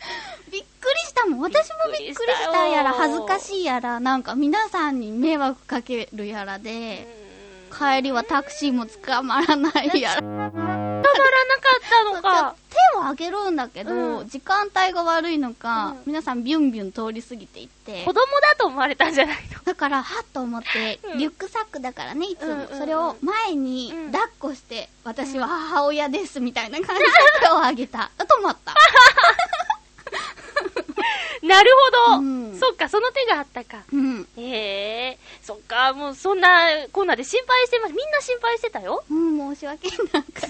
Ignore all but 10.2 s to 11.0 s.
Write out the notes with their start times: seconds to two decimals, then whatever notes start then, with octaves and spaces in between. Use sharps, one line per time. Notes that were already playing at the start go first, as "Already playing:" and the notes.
Already playing: G#2
10.37 G#4
10.52 G#2 E4
10.66 F#4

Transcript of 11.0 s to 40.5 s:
まらなかったのか。手を挙げるんだけど、うん時間帯が悪いのか、うん皆さんビュンビュン通り過ぎていって子、供だと思われたんじゃないの？だから、はっと思って、うんリュックサックだからね、いつも。それを前にうん抱っこして、私は母親です、みたいな感じで手を挙げた。止まった。なるほど、うんそっか、その手があったか。うん。へえ、そっか、もうそんなコーナーで心配してます。みんな心配してたよ。うん、申し訳なかっ